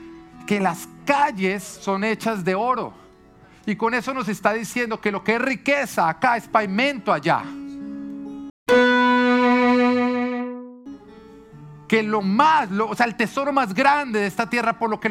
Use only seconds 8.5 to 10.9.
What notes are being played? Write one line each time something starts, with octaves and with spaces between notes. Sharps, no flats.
B3 B4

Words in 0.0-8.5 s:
Que las calles son hechas de oro. Y con eso nos está diciendo que lo que es riqueza acá es pavimento allá.